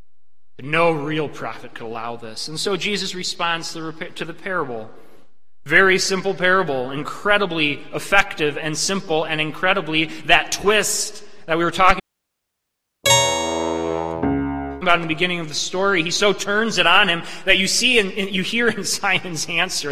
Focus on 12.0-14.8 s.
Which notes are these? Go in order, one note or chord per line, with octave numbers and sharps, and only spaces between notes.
E2 C#5 A#5
C#2